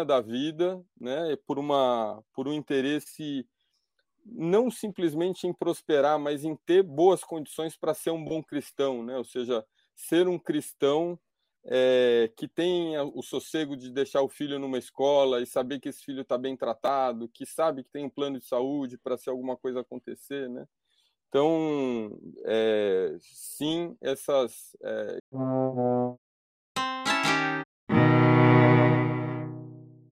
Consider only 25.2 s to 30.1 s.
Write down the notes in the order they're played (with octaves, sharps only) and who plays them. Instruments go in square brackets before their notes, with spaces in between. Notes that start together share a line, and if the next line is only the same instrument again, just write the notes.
[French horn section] C3
B2
[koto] C4
C#4 E4 C#5 A5
D#3 C#4 D#4 G4
[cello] B2 D#3